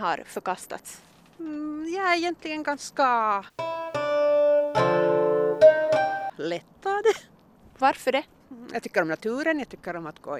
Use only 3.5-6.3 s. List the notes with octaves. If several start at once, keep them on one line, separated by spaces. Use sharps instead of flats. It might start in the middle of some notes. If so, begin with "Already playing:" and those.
E4
D4
D3 F3 G#3 A4
D#4
D4 G5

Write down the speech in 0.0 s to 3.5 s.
har förkastats? Mm, jag är egentligen ganska